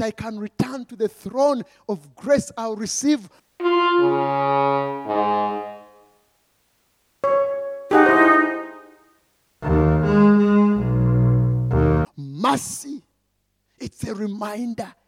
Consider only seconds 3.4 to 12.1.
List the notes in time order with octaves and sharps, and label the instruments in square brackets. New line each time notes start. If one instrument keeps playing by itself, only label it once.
[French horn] F4
C#3
G#2
[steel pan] C#5
[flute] D#4 [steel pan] G4 G#4 F#5
[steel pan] E4 C5
[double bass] D#2
G#3
G#3
B1
D#2